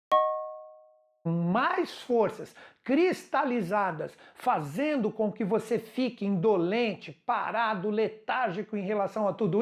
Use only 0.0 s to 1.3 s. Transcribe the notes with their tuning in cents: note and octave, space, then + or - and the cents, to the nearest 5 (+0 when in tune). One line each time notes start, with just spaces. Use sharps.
D#5 +0 F#5 +0 C#6 -30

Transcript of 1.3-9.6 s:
mais forças, cristalizadas, fazendo com que você fique indolente, parado, letárgico em relação a tudo